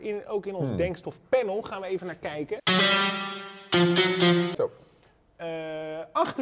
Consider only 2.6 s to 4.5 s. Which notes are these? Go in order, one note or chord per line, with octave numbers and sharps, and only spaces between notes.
F#3
G3
F3
F#3
F3